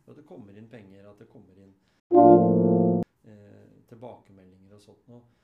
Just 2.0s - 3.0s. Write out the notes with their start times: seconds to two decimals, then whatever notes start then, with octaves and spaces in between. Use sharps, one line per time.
2.13 A2 F3 A#3 D4 F4